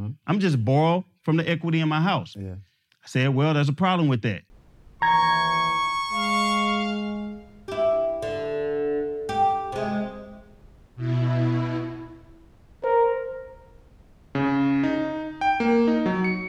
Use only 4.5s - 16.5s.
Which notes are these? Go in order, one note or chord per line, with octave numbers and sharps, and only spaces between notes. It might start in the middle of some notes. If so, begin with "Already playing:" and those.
D#2 E3 A#5 C#6 G#6
G#3 F5
E4 G4
D3
G4
C3 G#3
B2 E4
A#4 C5
C#3
D#4
G5
A#3
D#4
F#3
C#7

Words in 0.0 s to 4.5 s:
I'm just borrow from the equity in my house. Mm-hmm. Yeah. I said, well, there's a problem with that.